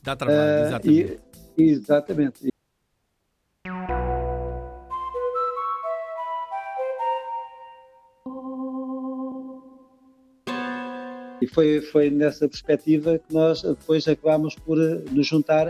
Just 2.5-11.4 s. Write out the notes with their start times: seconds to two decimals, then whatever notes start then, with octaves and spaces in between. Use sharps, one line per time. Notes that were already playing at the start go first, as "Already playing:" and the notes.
3.65 F#3
3.89 B1 F4 B4 F#5
4.91 C6
5.14 B4
5.35 E6
5.56 C#6
5.84 E5
6.17 B5
6.51 G5
6.78 C5
6.99 A#5
8.26 C4
10.47 B3 C5 C#5 A5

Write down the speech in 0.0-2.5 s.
Dá trabalho, uh, exatamente. E, exatamente.